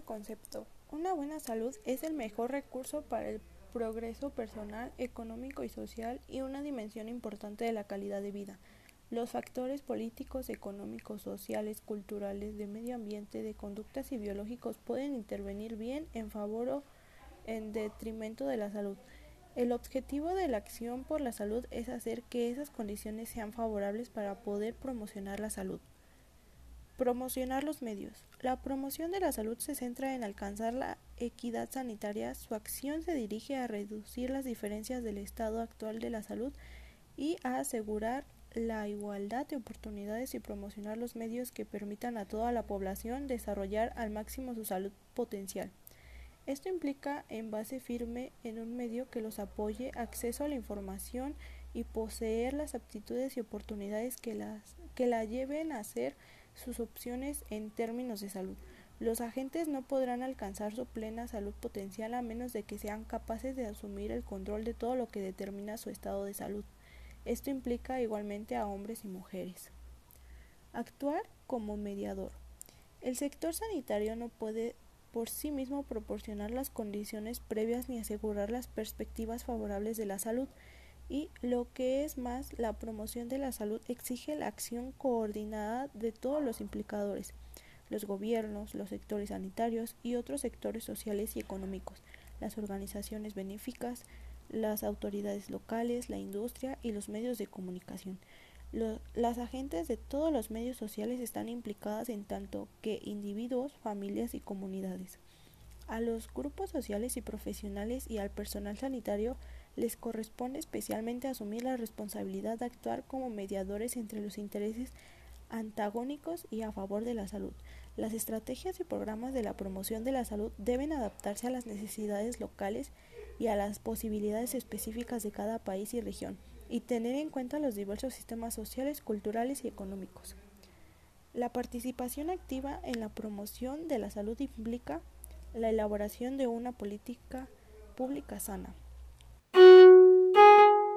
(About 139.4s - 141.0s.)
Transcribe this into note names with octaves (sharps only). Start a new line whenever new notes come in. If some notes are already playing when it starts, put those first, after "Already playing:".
F#4
G#4